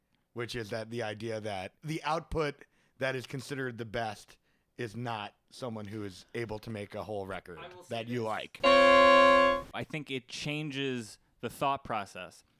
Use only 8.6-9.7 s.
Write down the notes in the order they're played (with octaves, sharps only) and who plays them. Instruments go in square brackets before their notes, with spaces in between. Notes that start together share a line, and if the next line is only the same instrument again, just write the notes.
[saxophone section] C4 F4 C#5